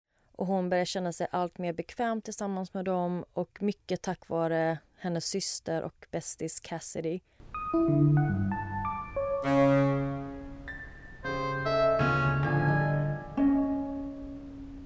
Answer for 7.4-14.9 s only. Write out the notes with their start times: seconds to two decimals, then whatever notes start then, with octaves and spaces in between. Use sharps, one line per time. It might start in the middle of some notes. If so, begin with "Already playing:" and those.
7.54 D#6
7.74 E4
7.88 D3
8.17 F#5
8.29 G2
8.52 A5
8.85 D6
9.16 C#5
9.44 C#3
10.68 A6
11.24 C#3 G4 C5
11.66 C#4 A4 D#5 E5
11.99 D2 C#3 B3 C#4 F4 G#5 D#7
12.44 A1 D3 F3 D4 G#5
12.68 G3 A4 D#5
13.37 C#4 D#5